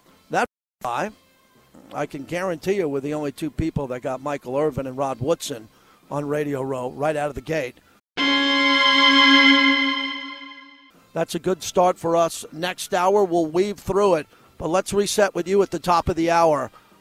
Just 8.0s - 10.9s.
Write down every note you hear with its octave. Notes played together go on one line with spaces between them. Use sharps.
C#4 C6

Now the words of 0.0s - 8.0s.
That's why I can guarantee you we're the only two people that got Michael Irvin and Rod Woodson on Radio Row right out of the gate.